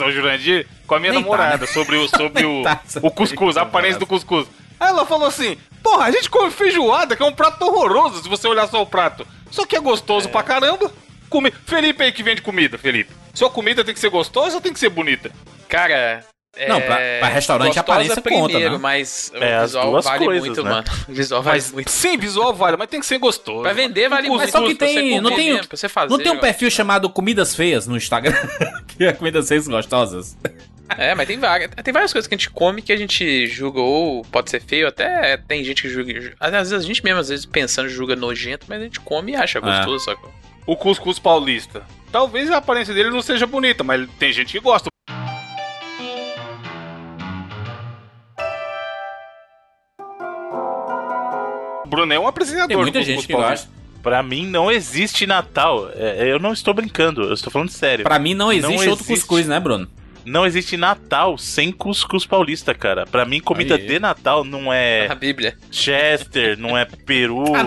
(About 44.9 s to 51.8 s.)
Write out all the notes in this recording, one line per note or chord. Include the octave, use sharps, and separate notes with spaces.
B1
G5
D5
E4
B3
D5
A#2
E2
F#2
G#2
A#2
D5 E5 G5 E7
G4
F4 E5 D6
F#3 A3 B3 C4
B3 A#4 B5
B4 E5 F#5 B5
C4 G#4 A#4 B5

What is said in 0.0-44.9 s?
ao Jurandir, com a minha Nem tá, namorada, né? sobre o, sobre o, tá o cuscuz, a aparência do cuscuz. Aí ela falou assim: Porra, a gente come feijoada, que é um prato horroroso se você olhar só o prato. Só que é gostoso pra caramba. Come... Felipe aí que vende comida, Felipe. Sua comida tem que ser gostosa ou tem que ser bonita? Cara. Não, pra- pra restaurante aparência conta, primeiro, né? mas É, o as visual duas vale coisas, muito, né? mano. O visual vale Mas muito. sim, visual vale, mas tem que ser gostoso. Pra vender vale Mas muito. só que tem- não tem- mesmo, pra você fazer. Não tem um perfil chamado Comidas Feias no Instagram? que é comidas feias gostosas. É, mas tem várias, tem várias coisas que a gente come que a gente julga ou pode ser feio, até tem gente que julga. Às vezes a gente mesmo, às vezes, pensando, julga nojento, mas a gente come e acha gostoso, sacou? O cuscuz paulista. Talvez a aparência dele não seja bonita, mas tem gente que gosta.